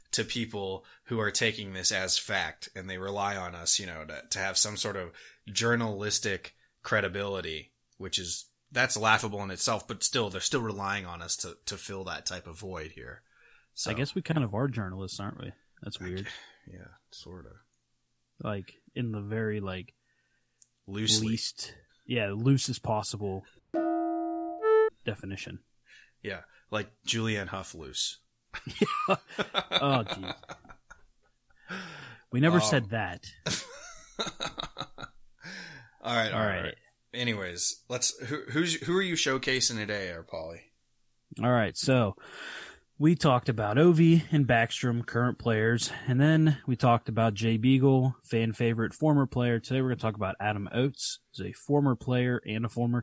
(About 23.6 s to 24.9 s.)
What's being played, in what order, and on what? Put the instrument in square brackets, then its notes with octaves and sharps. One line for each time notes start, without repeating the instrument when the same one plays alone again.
[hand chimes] E4 D#5 F5
[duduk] A4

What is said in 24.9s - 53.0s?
definition. Yeah, like Julianne Hough loose. Oh, jeez. We never Um, said that. All right, All right. Anyways, let's who who's who are you showcasing today, Air Paulie? All right. So we talked about Ovi and Backstrom, current players, and then we talked about Jay Beagle, fan favorite, former player. Today we're going to talk about Adam Oates, who's a former player and a former